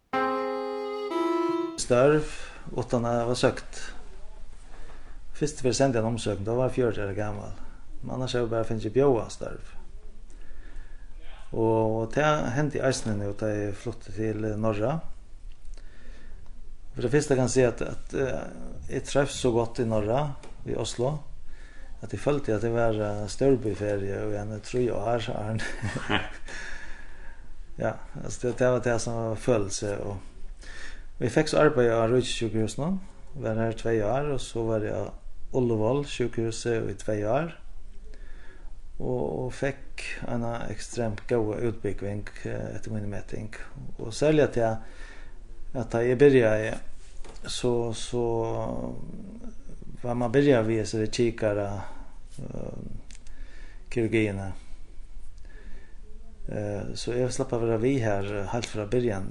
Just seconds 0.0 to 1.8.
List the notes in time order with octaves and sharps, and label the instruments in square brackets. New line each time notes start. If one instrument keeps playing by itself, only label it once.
[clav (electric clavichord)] C4 [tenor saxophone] G#4
[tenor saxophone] E4 [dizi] F4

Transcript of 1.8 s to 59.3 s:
störv utan att ha sökt. Först för sent en omsökning, då var jag 40 år gammal. annars har så bara finche bjóa störv. Og det hendte i eisen nu da jeg flyttet til Norra. For det første kan jeg si at, at jeg treff så godt i Norra, i Oslo, at jeg følte at det var størbyferie og en tru år. ja, altså det, det var det som var følelse. Og vi fikk så arbeid av Rødkjøkhusen, var her tve år, og så var jeg Ullevål sjukhuset i tve år og, og fikk en ekstremt god utbygging etter min meting. Og særlig at jeg, at jeg begynte så, så var man begynte vi så det kikere uh, kirurgiene. Uh, så jeg slapp av å være vi her helt fra början